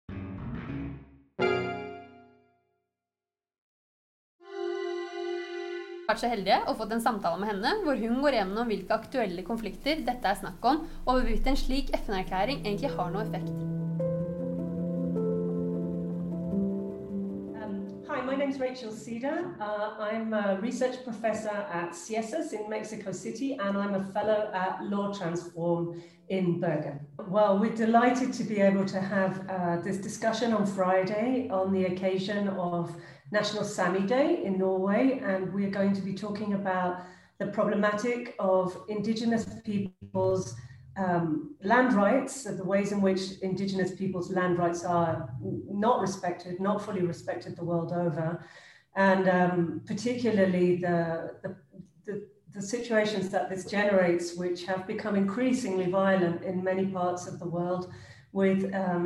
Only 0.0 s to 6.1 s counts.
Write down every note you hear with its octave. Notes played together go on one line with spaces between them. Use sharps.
F#2 A2 G3
F1 A#1
A#1 E2 D3
C#2 C3 E3 C#4
F#2 B2 G#4 F5 D7
F4 G4 F#6 B6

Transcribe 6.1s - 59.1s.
vært så heldige og fått en samtale med henne hvor hun går gjennom hvilke aktuelle konflikter dette er snakk om, og hvorvidt en slik FN-erklæring egentlig har noe effekt. Um, hi, my name is Rachel Cedar. Uh, I'm a research professor at CIESAS in Mexico City, and I'm a fellow at Law Transform in Bergen. Well, we're delighted to be able to have uh, this discussion on Friday on the occasion of National Sami Day in Norway, and we're going to be talking about the problematic of Indigenous peoples' um, land rights, the ways in which Indigenous peoples' land rights are not respected, not fully respected the world over, and um, particularly the, the, the, the situations that this generates, which have become increasingly violent in many parts of the world, with um,